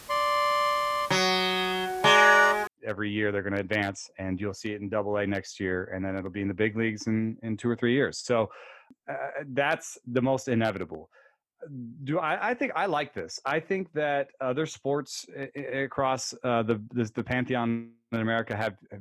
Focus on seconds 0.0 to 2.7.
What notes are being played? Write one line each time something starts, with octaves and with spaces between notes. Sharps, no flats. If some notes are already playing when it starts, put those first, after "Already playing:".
D5 C6
F#3 D#6
G#3 D5 A#5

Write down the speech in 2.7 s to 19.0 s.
every year. They're going to advance, and you'll see it in Double A next year, and then it'll be in the big leagues in in two or three years. So uh, that's the most inevitable do I, I, think I like this. I think that other sports across uh, the, the, the pantheon in America have, have